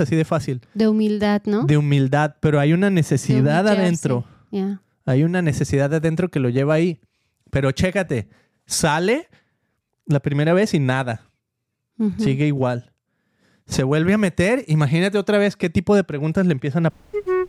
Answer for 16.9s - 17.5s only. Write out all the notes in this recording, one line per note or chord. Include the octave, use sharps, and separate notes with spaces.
G#4
F#4